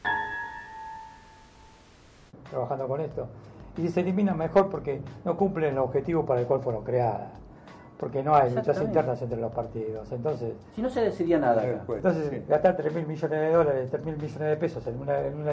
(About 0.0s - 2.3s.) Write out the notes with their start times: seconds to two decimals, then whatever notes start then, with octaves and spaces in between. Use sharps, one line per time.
0.05 A5 A#5 G#6 A6